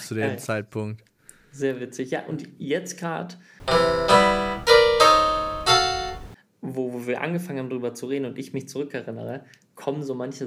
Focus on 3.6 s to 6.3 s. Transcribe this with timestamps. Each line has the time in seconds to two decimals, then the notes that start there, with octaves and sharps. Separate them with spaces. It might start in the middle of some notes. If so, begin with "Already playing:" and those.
3.68 C3 E3
4.09 G3 B3 E4
4.67 A#4 B4 D5
5.00 D#4 A4 C5 C#5 D#5
5.67 F#4 A4 F5 A5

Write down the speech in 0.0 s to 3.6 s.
zu dem geil. Zeitpunkt. Sehr witzig. Ja, und jetzt gerade